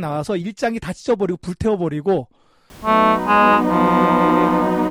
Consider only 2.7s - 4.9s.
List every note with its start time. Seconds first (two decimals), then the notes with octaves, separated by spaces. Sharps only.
2.85 F#3 A3 B3 D#4
3.28 G#3
3.69 F3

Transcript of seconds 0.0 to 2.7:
나와서 일장이 다 찢어버리고 불태워버리고